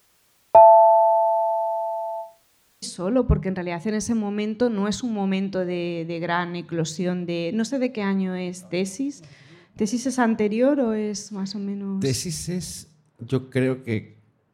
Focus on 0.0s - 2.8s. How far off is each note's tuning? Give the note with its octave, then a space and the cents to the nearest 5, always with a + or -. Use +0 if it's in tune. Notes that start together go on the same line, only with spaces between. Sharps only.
E5 +30 A5 +0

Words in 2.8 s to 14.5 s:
solo, porque en realidad en ese momento no es un momento de, de gran eclosión de, no sé de qué año es tesis. ¿Tesis es anterior o es más o menos...? Tesis es, yo creo que